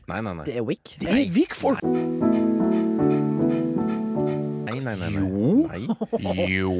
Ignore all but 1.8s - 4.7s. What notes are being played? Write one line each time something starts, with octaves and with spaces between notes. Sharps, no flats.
E3 B3 F#4
B2 A3 E4
F#3 A3 E4
D3 A3 D4 F#4
E3 B3 E4
F#3 A3 F#4
D3 A3 D4 F#4